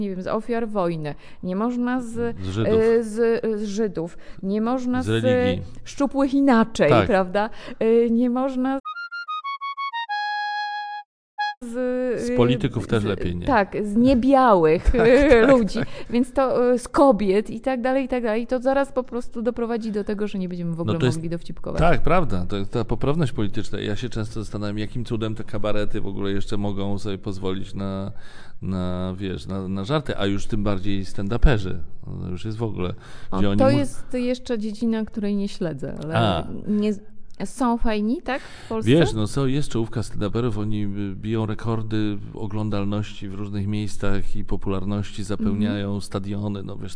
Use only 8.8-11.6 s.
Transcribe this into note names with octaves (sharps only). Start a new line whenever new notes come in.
D#6
F6
F6
D#6
C#6
C#6
C#6
A#5
G#5
G#5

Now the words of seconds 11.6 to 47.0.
z... Z polityków też lepiej, nie? Tak, z niebiałych tak, tak, ludzi, tak. więc to z kobiet i tak dalej, i tak dalej. To zaraz po prostu doprowadzi do tego, że nie będziemy w ogóle no jest, mogli dowcipkować. Tak, prawda. To jest ta poprawność polityczna. Ja się często zastanawiam, jakim cudem te kabarety kabarety w ogóle jeszcze mogą sobie pozwolić na, na wiesz, na, na żarty, a już tym bardziej stand-uperzy. To już jest w ogóle... O, to jest jeszcze dziedzina, której nie śledzę, ale a. nie są fajni, tak? W Polsce? Wiesz, no co, jest czołówka stand-uperów, oni biją rekordy oglądalności w różnych miejscach i popularności, zapełniają mm -hmm. stadiony, no wiesz,